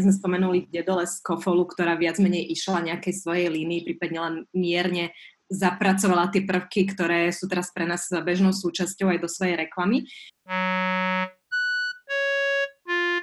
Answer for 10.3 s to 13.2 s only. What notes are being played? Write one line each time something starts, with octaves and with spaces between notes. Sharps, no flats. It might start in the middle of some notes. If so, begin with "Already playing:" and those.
F#3
F#6
C#5
F4